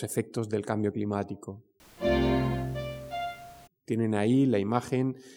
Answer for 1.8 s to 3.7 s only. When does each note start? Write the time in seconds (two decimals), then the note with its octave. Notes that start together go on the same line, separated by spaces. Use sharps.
2.01 C2 C3 A3 F4 D5
2.74 D5
3.11 F5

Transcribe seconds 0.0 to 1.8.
efectos del cambio climático.